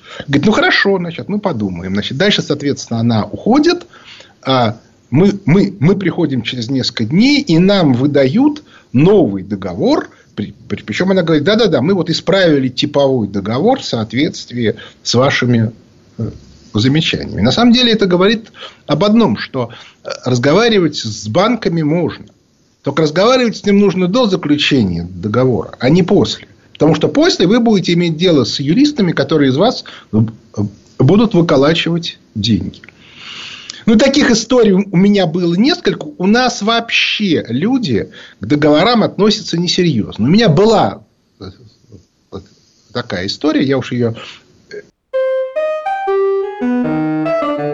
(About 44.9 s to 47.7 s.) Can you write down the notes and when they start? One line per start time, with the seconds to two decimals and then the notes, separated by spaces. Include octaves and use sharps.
45.14 C5
45.56 D#5
45.86 G5
46.07 G4
46.43 G#4
46.61 B3
46.84 D#3
47.25 E5
47.42 D4
47.58 D3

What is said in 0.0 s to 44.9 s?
Говорит, ну хорошо, значит, мы подумаем. Значит, дальше, соответственно, она уходит. А мы, мы, мы приходим через несколько дней, и нам выдают новый договор. Причем она говорит, да-да-да, мы вот исправили типовой договор в соответствии с вашими э, замечаниями. На самом деле это говорит об одном, что э, разговаривать с банками можно. Только разговаривать с ним нужно до заключения договора, а не после. Потому что после вы будете иметь дело с юристами, которые из вас э, будут выколачивать деньги. Ну, таких историй у меня было несколько. У нас вообще люди к договорам относятся несерьезно. У меня была такая история, я уж ее э,